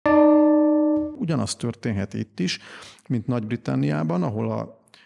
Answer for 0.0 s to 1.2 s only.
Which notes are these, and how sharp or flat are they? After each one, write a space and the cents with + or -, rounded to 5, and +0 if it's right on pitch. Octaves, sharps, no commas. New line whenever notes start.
D#4 -20 D5 +0 A5 +10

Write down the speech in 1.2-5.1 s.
ugyanaz történhet itt is, mint Nagy-Britanniában, ahol a